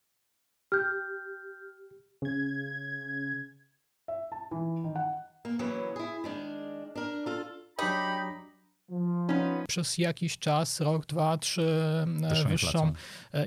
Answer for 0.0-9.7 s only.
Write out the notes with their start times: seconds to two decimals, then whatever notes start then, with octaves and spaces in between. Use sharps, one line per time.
0.72 G4 F6 G6
2.22 C#3 G#6
4.08 E5
4.32 A5
4.51 E3
4.84 D#3
4.96 F#5
5.45 A#3
5.59 C#3 E3 F#3 A#3 B3 C#4
5.96 E4 G#4
6.24 D#3 G#3 D4
6.95 D4 A#4
7.26 F4 A4
7.79 F#3 D4 D#4 G4 B5
8.90 F3
9.29 B3 C#4 D#4